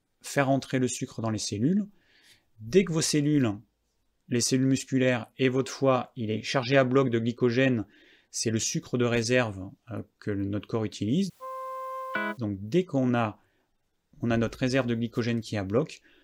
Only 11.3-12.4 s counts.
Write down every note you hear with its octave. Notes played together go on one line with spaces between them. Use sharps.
C5
G#3 E4 F#6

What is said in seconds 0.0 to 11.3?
faire entrer le sucre dans les cellules. Dès que vos cellules, les cellules musculaires et votre foie, il est chargé à bloc de glycogène, c'est le sucre de réserve euh, que notre corps utilise.